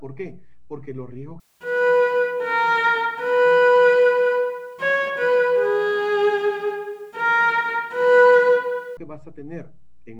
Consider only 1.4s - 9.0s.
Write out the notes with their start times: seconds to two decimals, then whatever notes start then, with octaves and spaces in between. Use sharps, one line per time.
1.64 B4
2.43 A#4
3.22 B4
4.80 C#5
5.19 B4
5.59 G#4
7.17 A#4
7.95 B4